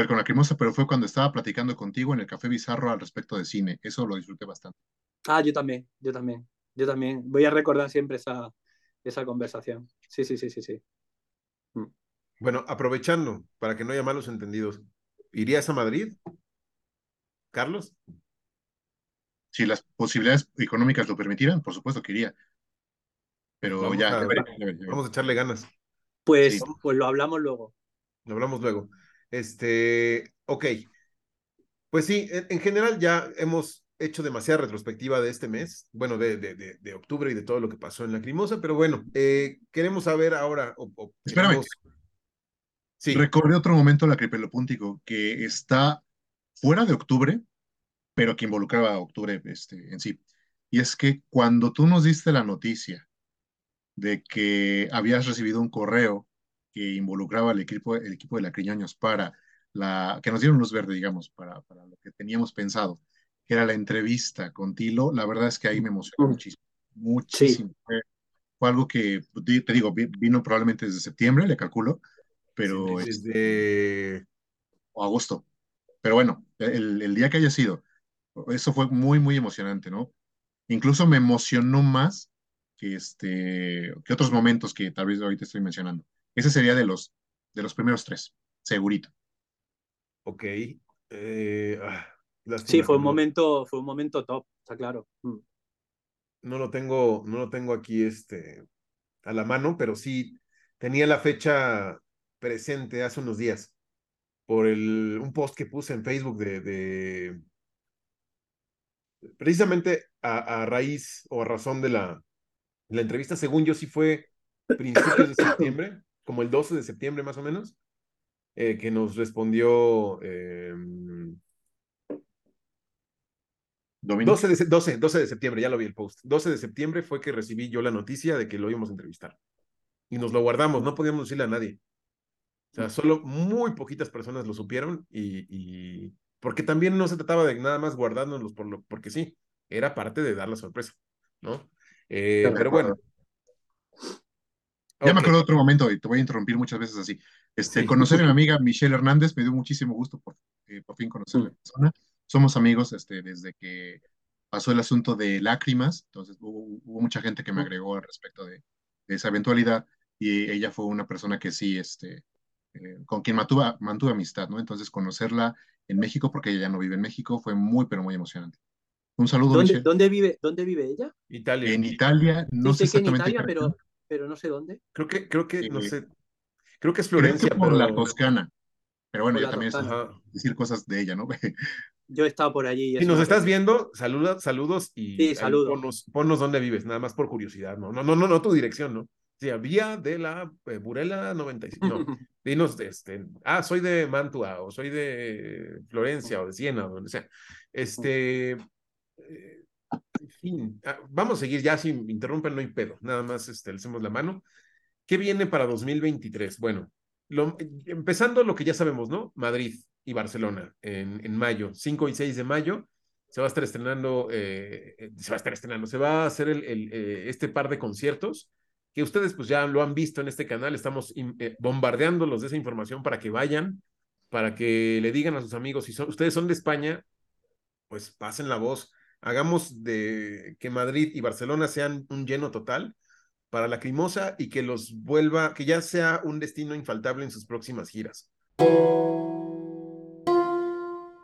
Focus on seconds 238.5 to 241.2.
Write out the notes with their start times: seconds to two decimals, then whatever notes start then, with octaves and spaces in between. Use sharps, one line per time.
238.59 E3 F#3 G#5
240.27 F4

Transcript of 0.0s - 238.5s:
ver con la crimosa, pero fue cuando estaba platicando contigo en el Café Bizarro al respecto de cine. Eso lo disfruté bastante. Ah, yo también, yo también, yo también. Voy a recordar siempre esa, esa conversación. Sí, sí, sí, sí, sí. Mm. Bueno, aprovechando, para que no haya malos entendidos, ¿irías a Madrid? Carlos? Si las posibilidades económicas lo permitieran, por supuesto que iría. Pero vamos ya, a, vamos a echarle ganas. Pues, pues lo hablamos luego. Lo hablamos luego. Este, ok. Pues sí, en, general ya hemos hecho demasiada retrospectiva de este mes, bueno, de, de, de, octubre y de todo lo que pasó en la Crimosa, pero bueno, eh, queremos saber ahora. O, Espérame. Sí. Recordé otro momento la Cripelopúntico que está fuera de octubre, pero que involucraba a octubre este, en sí. Y es que cuando tú nos diste la noticia de que habías recibido un correo que involucraba al equipo, el equipo de la Criñaños para la, que nos dieron luz verde, digamos, para, para lo que teníamos pensado, que era la entrevista con Tilo, la verdad es que ahí me emocionó muchísimo, muchísimo. Fue, algo que, te digo, vino probablemente desde septiembre, le calculo, pero... desde... Este, o agosto. Pero bueno, el, el día que haya sido, eso fue muy, muy emocionante, ¿no? Incluso me emocionó más que, este, que otros momentos que tal vez ahorita estoy mencionando. Ese sería de los, de los primeros tres, segurito. Ok. Eh, ah, sí, fue un, momento, fue un momento top, está claro. Mm. No lo tengo, no lo tengo aquí este, a la mano, pero sí tenía la fecha presente hace unos días por el, un post que puse en Facebook de precisamente a, raíz o a razón de la, la entrevista, según yo sí fue principios de septiembre, como el 12 de septiembre más o menos, eh, que nos respondió... 12 de, 12, 12 de septiembre, ya lo vi el post. 12 de septiembre fue que recibí yo la noticia de que lo íbamos a entrevistar. Y nos lo guardamos, no podíamos decirle a nadie. O sea, solo muy poquitas personas lo supieron y, porque también no se trataba de nada más guardárnoslos por lo, porque sí, era parte de dar la sorpresa, ¿no? Eh, pero bueno. Ya me acuerdo de otro momento y te voy a interrumpir muchas veces así. Este, Conocer a mi amiga Michelle Hernández me dio muchísimo gusto por, eh, por fin conocerla en persona. Somos amigos este, desde que pasó el asunto de lágrimas, entonces hubo, mucha gente que me agregó al respecto de, de, esa eventualidad y ella fue una persona que sí, este, eh, con quien mantuve, mantuve amistad, ¿no? Entonces conocerla en México, porque ella ya no vive en México, fue muy, pero muy emocionante. Un saludo, ¿Dónde, ¿dónde vive, ¿Dónde vive ella? Italia. En Italia, no sé, sé exactamente. en Italia, pero, pero no sé dónde. Creo que, creo que, no sé. Creo que es Florencia. por la Toscana. Pero bueno, yo también es decir cosas de ella, ¿no? yo he estado por allí. Si nos estás viendo, saluda, saludos y sí, saludos. Ponnos, dónde vives, nada más por curiosidad, ¿no? No, no, no, no tu dirección, ¿no? Sí, vía de la eh, Burela 95. No, dinos, este, ah, soy de Mantua, o soy de Florencia, o de Siena, o donde sea. Este, eh, en fin, ah, vamos a seguir ya, si interrumpen, no hay pedo, nada más este, le hacemos la mano. ¿Qué viene para 2023? Bueno, lo, empezando lo que ya sabemos, ¿no? Madrid y Barcelona en, en mayo, 5 y 6 de mayo, se va a estar estrenando, eh, se va a estar estrenando, se va a hacer el, el, este par de conciertos que ustedes pues ya lo han visto en este canal, estamos eh, bombardeándolos de esa información para que vayan, para que le digan a sus amigos, si ustedes son de España, pues pasen la voz, hagamos de que Madrid y Barcelona sean un lleno total para la Crimosa y que los vuelva, que ya sea un destino infaltable en sus próximas giras,